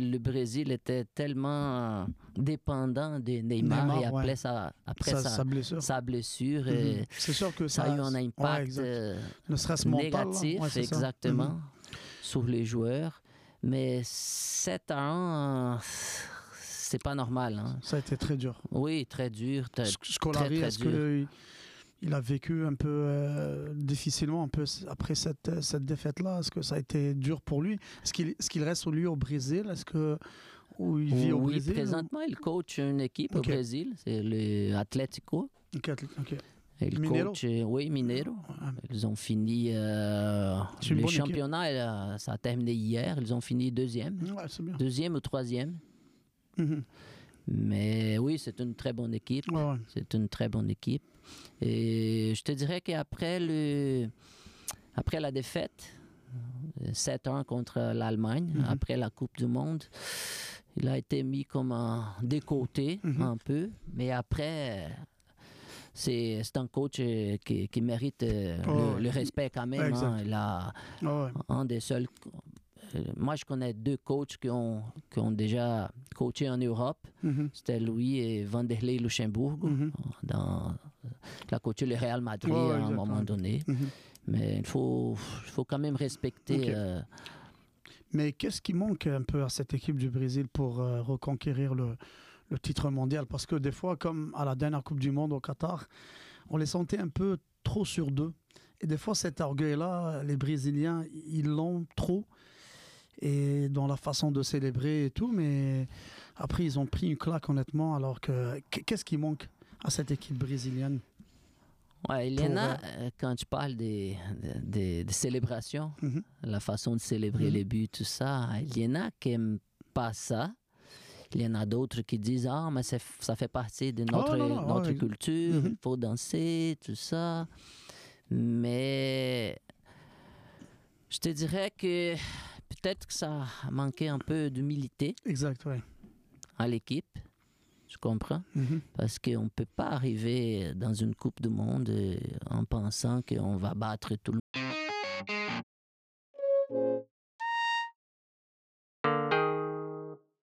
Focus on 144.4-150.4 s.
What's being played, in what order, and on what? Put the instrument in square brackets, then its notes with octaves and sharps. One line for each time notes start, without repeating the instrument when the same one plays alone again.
[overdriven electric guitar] C3
D#4
G#4
G2 C#5
G#3
F2 A#2
[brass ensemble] C#5
A#2 C#4 G#4 C5
[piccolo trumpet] A#5
[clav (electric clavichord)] D3 A#3
D#3 G#4 G5